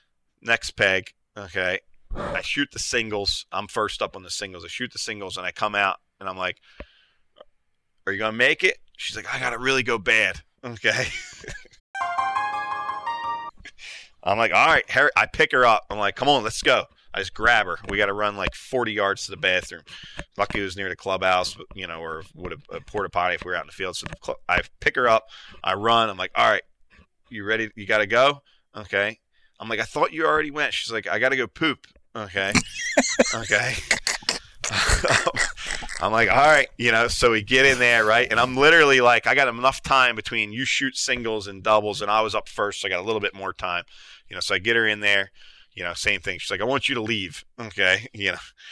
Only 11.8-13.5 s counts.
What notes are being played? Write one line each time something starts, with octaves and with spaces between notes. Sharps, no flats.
G5
F5 C6
G5 C6
G#5 C6
G#5 D6
C6
C6
A#5 D6
D6